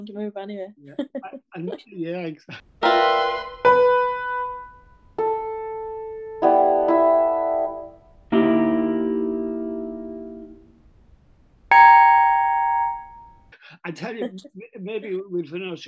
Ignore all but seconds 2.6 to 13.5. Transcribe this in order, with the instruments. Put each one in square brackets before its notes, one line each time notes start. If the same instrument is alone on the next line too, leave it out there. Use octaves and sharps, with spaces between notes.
[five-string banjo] F4 A#4 [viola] B4 C6 [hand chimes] D5 G5 [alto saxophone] E5
[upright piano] B4
[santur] A4
G3 B3 E4
E4 E5
[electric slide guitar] A#3 D#4 E4 G4
[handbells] G5 A#5 G#6 C#7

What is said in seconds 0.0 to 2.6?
to move anyway. yeah, I, and yeah.